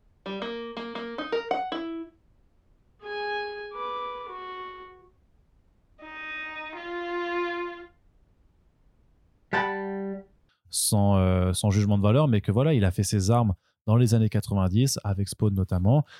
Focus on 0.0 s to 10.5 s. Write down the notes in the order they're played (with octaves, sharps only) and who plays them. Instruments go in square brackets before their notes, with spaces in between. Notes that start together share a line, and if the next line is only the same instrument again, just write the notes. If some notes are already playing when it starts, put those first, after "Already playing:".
[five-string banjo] G3
A#3
A#3
A#3
D#4
A#4
F#5
E4
[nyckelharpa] G#4 G#5
B4 D6
F#4
[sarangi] D#4
F4
[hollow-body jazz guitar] G3 F#5 G5 A5 B5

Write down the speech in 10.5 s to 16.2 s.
sans, euh, sans jugement de valeur, mais que voilà, il a fait ses armes dans les années 90, avec Spawn notamment.